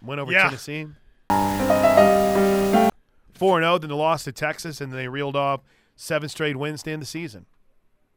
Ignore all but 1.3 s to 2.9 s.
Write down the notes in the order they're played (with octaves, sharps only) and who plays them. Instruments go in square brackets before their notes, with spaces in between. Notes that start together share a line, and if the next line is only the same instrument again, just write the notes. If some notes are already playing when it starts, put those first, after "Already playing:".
Already playing: [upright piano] G2 G#5 A#5
C4
D#5
E5
G3 D#5 F5
G3
A3 F5 G5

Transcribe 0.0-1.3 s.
Went over Yeah. Tennessee,